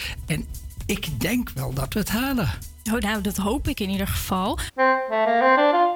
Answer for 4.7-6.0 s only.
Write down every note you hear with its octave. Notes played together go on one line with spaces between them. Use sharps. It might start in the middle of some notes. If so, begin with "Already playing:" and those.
C4
A3
A#3
C4
D4
F4